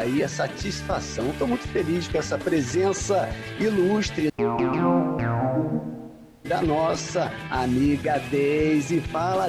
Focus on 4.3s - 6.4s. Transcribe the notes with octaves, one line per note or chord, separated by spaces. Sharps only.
A#2 G#4
C3 F4
D#3
F3 C4
D#3
A#2
C3 C4
D#4
D#3
A#3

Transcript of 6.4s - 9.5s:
da nossa amiga Deise. Fala,